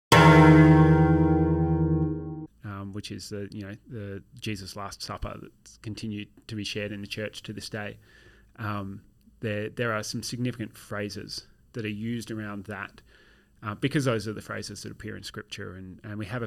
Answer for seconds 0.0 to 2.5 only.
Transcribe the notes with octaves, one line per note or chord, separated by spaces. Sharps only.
E2 D#3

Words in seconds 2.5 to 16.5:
um, which is the you know the Jesus Last Supper that's continued to be shared in the church to this day. Um, there there are some significant phrases that are used around that. Uh, because those are the phrases that appear in Scripture, and, and we have a